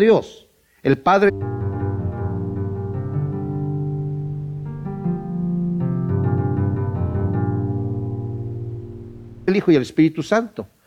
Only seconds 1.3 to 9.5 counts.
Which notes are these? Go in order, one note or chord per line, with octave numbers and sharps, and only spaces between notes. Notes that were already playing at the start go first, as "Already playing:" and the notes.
Already playing: G2
A#2
G2
A#2
G2
F2
A#2
G2
G2
A#2
C3
D3
G3
A#3
G3
F3
C3
G2
A#2
A#2
G2
G2
F2
G2
A#2